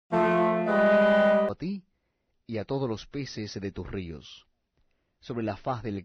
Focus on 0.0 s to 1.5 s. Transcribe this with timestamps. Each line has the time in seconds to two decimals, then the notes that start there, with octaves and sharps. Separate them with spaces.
0.12 F3 A3
0.67 G3 G#3 B4 D5 D#5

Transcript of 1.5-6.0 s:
a ti, y a todos los peces de tus ríos sobre la faz del